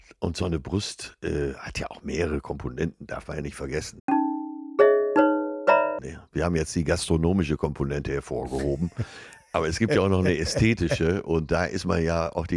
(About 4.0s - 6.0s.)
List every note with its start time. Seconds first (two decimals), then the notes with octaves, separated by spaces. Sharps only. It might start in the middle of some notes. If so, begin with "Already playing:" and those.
4.08 C#4 D#4
4.79 G#4 C#5 D#5 E5
5.16 D#4 B4 C#5
5.67 B4 C#5 D5 E5 A#5 B5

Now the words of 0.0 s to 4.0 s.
und so eine Brust äh, hat ja auch mehrere Komponenten, darf man ja nicht vergessen.